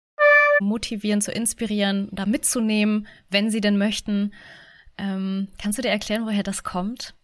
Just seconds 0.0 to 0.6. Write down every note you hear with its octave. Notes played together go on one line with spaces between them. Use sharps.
D5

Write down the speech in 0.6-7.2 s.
motivieren, zu inspirieren, da mitzunehmen, wenn sie denn möchten. Ähm, kannst du dir erklären, woher das kommt?